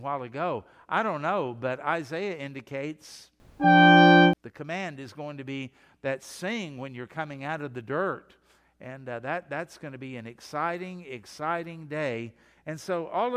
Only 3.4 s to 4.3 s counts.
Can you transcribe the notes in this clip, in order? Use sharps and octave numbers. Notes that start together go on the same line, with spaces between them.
F3 D4 G5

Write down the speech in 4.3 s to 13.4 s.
the command is going to be that sing when you're coming out of the dirt. And uh, that, that's going to be an exciting, exciting day. And so, all